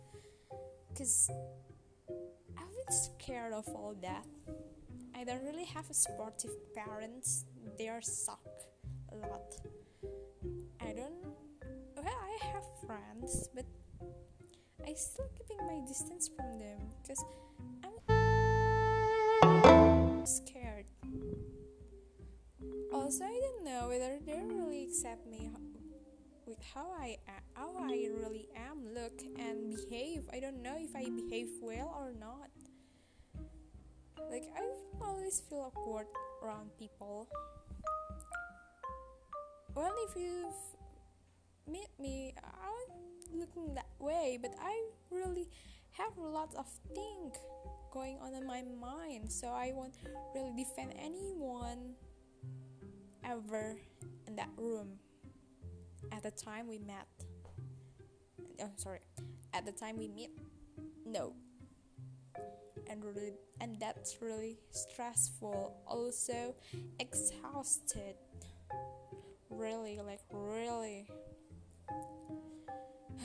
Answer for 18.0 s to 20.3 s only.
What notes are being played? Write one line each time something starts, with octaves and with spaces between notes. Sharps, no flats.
A1 A4
E3 F#3
E2 F#3 C4 D4 E4